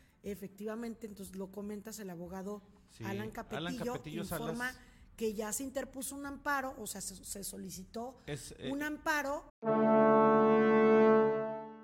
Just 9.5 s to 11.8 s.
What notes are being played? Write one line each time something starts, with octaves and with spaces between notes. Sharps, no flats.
C#2 D3 A3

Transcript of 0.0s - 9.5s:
Efectivamente, entonces lo comentas el abogado Sí, Alan Capetillo, Alan Capetillo informa Salas. Que ya se interpuso un amparo, o sea, se, se solicitó Es, eh, un amparo